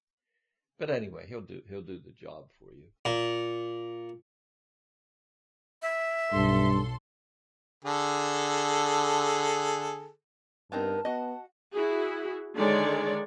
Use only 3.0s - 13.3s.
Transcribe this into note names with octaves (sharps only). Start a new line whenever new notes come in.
A#2
E5
B1 G2 A4 C6
D3 G#4 A4
G2 B3 C4 D#4 A#4 A5
B3 F#4 D#5 F#5
E4 F#4 G#4
D3 D#3 G#3 C#5 D5